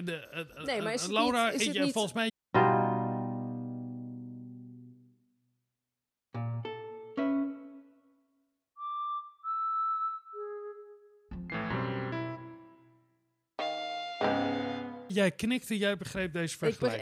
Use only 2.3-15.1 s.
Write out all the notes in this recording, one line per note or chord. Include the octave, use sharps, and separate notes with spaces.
B2 G3 D#4 F4
A#2
A4
C#4 B4 E5
D6
E6
G#4
F3 C4
A2 E3 C7
F#2 B2 G3 C4
E4
D#3 F5
C#2 G#2 G#3 B3 C4 G4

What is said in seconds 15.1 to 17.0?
jij knikte, jij begreep deze Ik, vergelijking.